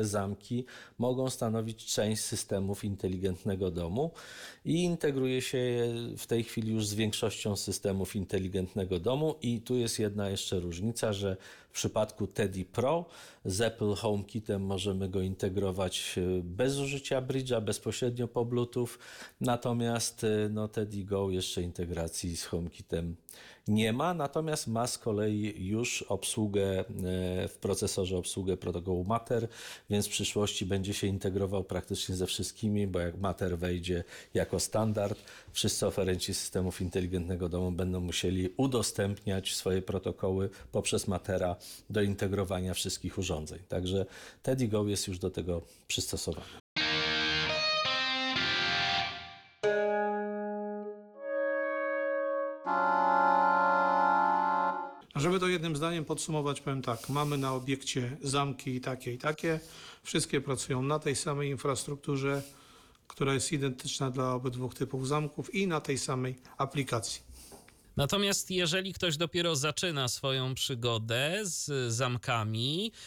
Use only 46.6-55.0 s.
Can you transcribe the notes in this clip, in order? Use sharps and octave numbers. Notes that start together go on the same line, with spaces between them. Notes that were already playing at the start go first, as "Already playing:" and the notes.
A#3 D#4
D#5
C4
F4 G4
G#3
D#4 C#5
F#3 C#4 D4 F4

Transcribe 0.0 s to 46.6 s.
zamki mogą stanowić część systemów inteligentnego domu i integruje się je w tej chwili już z większością systemów inteligentnego domu i tu jest jedna jeszcze różnica, że w przypadku Teddy Pro z Apple HomeKitem możemy go integrować e, bez użycia bridge'a, bezpośrednio po Bluetooth, natomiast e, no, Teddy Go jeszcze integracji z HomeKitem nie ma, natomiast ma z kolei już obsługę e, w procesorze obsługę protokołu Matter, więc w przyszłości będzie się integrował praktycznie ze wszystkimi, bo jak Matter wejdzie jako standard, wszyscy oferenci systemów inteligentnego domu będą musieli udostępniać swoje protokoły poprzez Matera do integrowania wszystkich urządzeń. Także Teddy Go jest już do tego przystosowany.